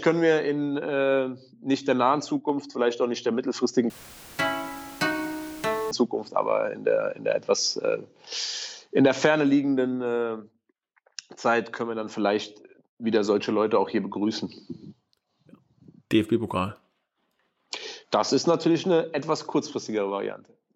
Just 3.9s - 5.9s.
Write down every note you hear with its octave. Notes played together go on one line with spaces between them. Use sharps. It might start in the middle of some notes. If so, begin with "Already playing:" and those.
C#4 E4
D#4 F#4
A3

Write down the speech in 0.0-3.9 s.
können wir in äh, nicht der nahen Zukunft, vielleicht auch nicht der mittelfristigen